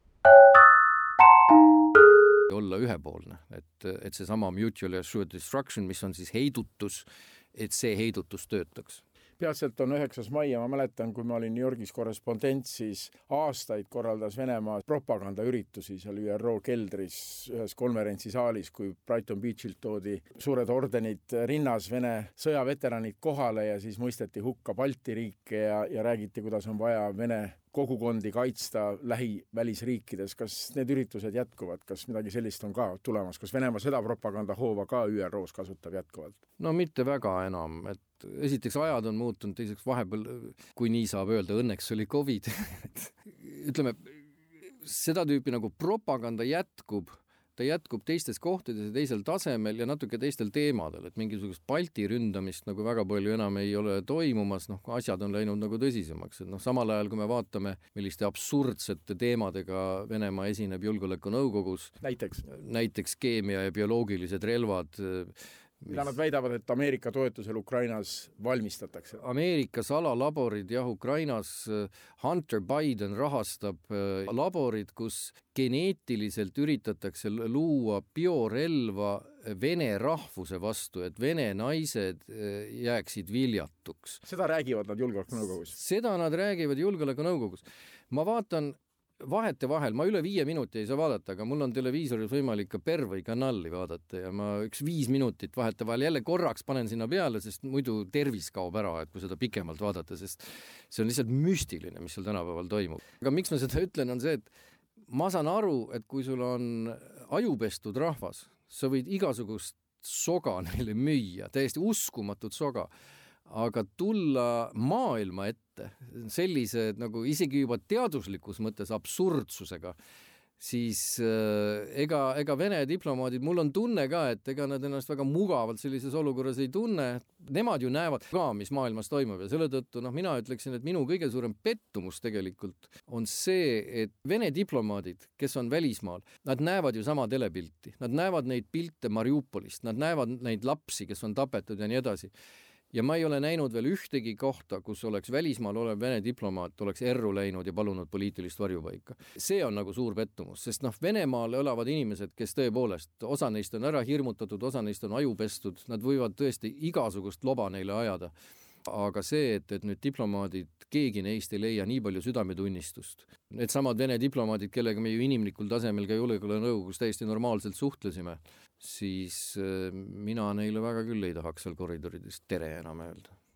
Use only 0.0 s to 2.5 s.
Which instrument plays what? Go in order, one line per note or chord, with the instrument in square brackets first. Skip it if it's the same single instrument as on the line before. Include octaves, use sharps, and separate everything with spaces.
[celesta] C#5 E5 G5 G#5 F#6
C#6 D#6 E6 F#6 A6
F#5 A5 A#5 C6 C#7 E7
D#4 F5 G#5 A#5
G#4 A4 D#6 F6 F#6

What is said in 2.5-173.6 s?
olla ühepoolne, et, et seesama mutual assured destruction, mis on siis heidutus, et see heidutus töötaks peatselt on üheksas mai ja ma mäletan, kui ma olin New Yorgis korrespondent, siis aastaid korraldas Venemaa propagandaüritusi seal ÜRO keldris ühes konverentsisaalis, kui Brighton Beachilt toodi suured ordenid rinnas Vene sõjaveteranid kohale ja siis mõisteti hukka Balti riike ja, ja räägiti, kuidas on vaja Vene kogukondi kaitsta lähivälisriikides, kas need üritused jätkuvad, kas midagi sellist on ka tulemas, kas Venemaa seda propagandahooba ka ÜRO-s kasutab jätkuvalt? no mitte väga enam, et esiteks ajad on muutunud, teiseks vahepeal, kui nii saab öelda, õnneks oli Covid ütleme, seda tüüpi nagu propaganda jätkub, ta jätkub teistes kohtades ja teisel tasemel ja natuke teistel teemadel, et mingisugust Balti ründamist nagu väga palju enam ei ole toimumas, noh, asjad on läinud nagu tõsisemaks, et noh, samal ajal kui me vaatame, milliste absurdsete teemadega Venemaa esineb Julgeolekunõukogus, näiteks, näiteks keemia ja bioloogilised relvad, mida nad väidavad, et Ameerika toetusel Ukrainas valmistatakse? Ameerika salalaborid jah, Ukrainas, äh, Hunter Biden rahastab äh, laborid, kus geneetiliselt üritatakse luua biorelva vene rahvuse vastu, et vene naised äh, jääksid viljatuks. seda räägivad nad Julgeolekunõukogus? seda nad räägivad Julgeolekunõukogus. ma vaatan vahetevahel, ma üle viie minuti ei saa vaadata, aga mul on televiisoris võimalik ka Pervõi kanali vaadata ja ma üks viis minutit vahetevahel jälle korraks panen sinna peale, sest muidu tervis kaob ära, et kui seda pikemalt vaadata, sest see on lihtsalt müstiline, mis seal tänapäeval toimub. aga miks ma seda ütlen, on see, et ma saan aru, et kui sul on ajupestud rahvas, sa võid igasugust soga neile müüa, täiesti uskumatut soga aga tulla maailma ette sellise nagu isegi juba teaduslikus mõttes absurdsusega, siis äh, ega, ega Vene diplomaadid, mul on tunne ka, et ega nad ennast väga mugavalt sellises olukorras ei tunne, nemad ju näevad ka, mis maailmas toimub ja selle tõttu noh, mina ütleksin, et minu kõige suurem pettumus tegelikult on see, et Vene diplomaadid, kes on välismaal, nad näevad ju sama telepilti, nad näevad neid pilte Mariupolist, nad näevad neid lapsi, kes on tapetud ja nii edasi ja ma ei ole näinud veel ühtegi kohta, kus oleks välismaal olev Vene diplomaat oleks erru läinud ja palunud poliitilist varjupaika. see on nagu suur pettumus, sest noh, Venemaal elavad inimesed, kes tõepoolest, osa neist on ära hirmutatud, osa neist on aju pestud, nad võivad tõesti igasugust loba neile ajada aga see, et, et nüüd diplomaadid, keegi neist ei leia nii palju südametunnistust. Needsamad Vene diplomaadid, kellega me ju inimlikul tasemel ka julgeolekunõukogus täiesti normaalselt suhtlesime, siis äh, mina neile väga küll ei tahaks seal koridorides tere enam öelda.